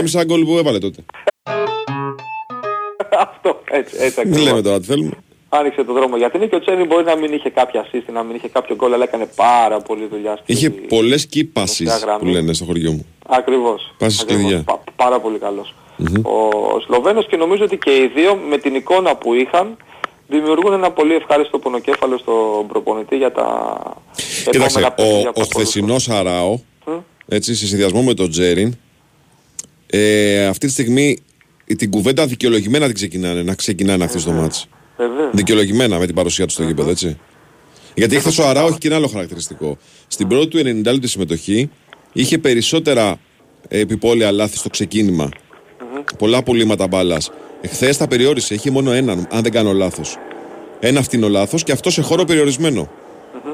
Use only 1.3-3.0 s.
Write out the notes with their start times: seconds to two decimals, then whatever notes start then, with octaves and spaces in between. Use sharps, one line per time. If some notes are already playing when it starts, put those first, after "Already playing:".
1.47 F3 G#3 A3 G#4
1.67 A4
1.87 C#3
2.19 A5
2.50 B3
2.63 G#4 D#5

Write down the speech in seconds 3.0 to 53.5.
Αυτό, έτσι, έτσι Δεν ακριβώς. λέμε τώρα τι θέλουμε. Άνοιξε το δρόμο για την νίκη. Ο Τσέριν μπορεί να μην είχε κάποια assist, να μην είχε κάποιο γκολ, αλλά έκανε πάρα πολύ δουλειά. στη- Είχε πολλές key passes Μεσαία γραμμή. που λένε στο χωριό μου. Ακριβώς. Πάσες Ακριβώς. κλειδιά. Πα- πάρα πολύ καλός. Μμμ. Ο Σλοβαίνος και νομίζω ότι και οι δύο με την εικόνα που είχαν δημιουργούν ένα πολύ ευχάριστο πονοκέφαλο στον προπονητή για τα Κοίταξε, επόμενα παιχνίδια ο, που ο ακολουθούν. χθεσινός Αράο, Μμ. έτσι, σε συνδυασμό με τον Τζέριν, ε, αυτή τη στιγμή την κουβέντα δικαιολογημένα την ξεκινάνε, να ξεκινάνε αυτή στο μάτς. Βεβαίως. Δικαιολογημένα με την παρουσία του στο γήπεδο, έτσι. Γιατί χθες ο Αράο έχει και ένα άλλο χαρακτηριστικό. Στην πρώτη του 90 λεπτή συμμετοχή είχε περισσότερα ε, επιπόλαια λάθη στο ξεκίνημα. Πολλά πουλήματα μπάλας. Εχθές τα περιόρισε. Είχε μόνο έναν, αν δεν κάνω λάθος. Ένα φτηνό λάθος και αυτό σε χώρο περιορισμένο.